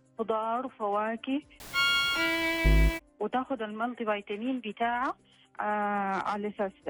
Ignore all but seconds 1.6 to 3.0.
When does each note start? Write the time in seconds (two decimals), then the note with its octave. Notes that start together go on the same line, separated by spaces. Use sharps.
1.74 C#6 F6
2.17 E4
2.65 G#1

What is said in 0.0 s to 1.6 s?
خضار وفواكه